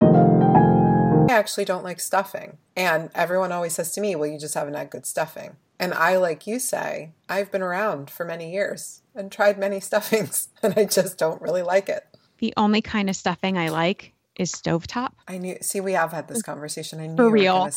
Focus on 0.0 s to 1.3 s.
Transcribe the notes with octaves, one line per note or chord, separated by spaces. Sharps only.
F1 F2 D#3 D#5
F5
G5
F1 F2 D#3 G#5
D#3